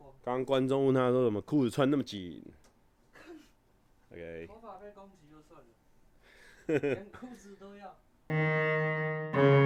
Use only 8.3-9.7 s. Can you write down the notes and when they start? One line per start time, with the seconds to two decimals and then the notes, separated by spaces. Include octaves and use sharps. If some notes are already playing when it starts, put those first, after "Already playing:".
Already playing: D#3
9.34 C#3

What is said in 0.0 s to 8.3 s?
刚刚观众问他说：“怎么裤子穿那么紧？”OK。头发被攻击就算了， 连裤子都要。